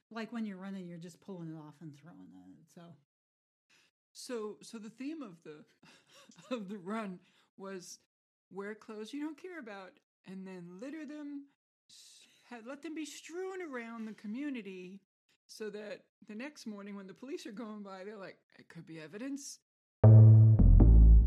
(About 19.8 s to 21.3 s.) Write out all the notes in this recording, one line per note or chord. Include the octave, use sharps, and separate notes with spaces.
A2
F1
A1